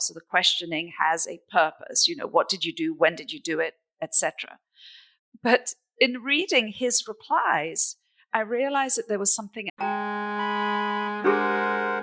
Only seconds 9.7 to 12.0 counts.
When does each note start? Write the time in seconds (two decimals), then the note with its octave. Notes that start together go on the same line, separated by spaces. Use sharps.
9.81 G#3 G5 A#5
10.39 B5
11.24 G#3 D4 G4 G#4 A#4 C5 F#5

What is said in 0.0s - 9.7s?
So the questioning has a purpose. You know, what did you do? When did you do it? Etc. But in reading his replies, I realized that there was something